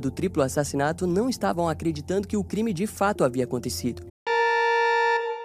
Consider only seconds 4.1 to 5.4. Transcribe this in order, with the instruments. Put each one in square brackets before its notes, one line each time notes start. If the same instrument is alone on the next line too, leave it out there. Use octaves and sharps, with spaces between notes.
[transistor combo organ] A#4 A5